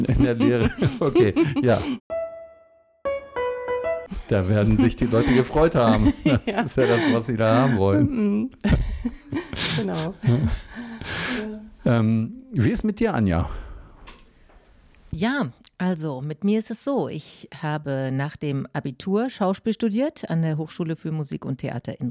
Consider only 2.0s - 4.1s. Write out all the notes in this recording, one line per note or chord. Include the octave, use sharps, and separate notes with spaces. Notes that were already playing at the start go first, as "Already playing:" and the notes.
E5
C#5
B4
B4
E5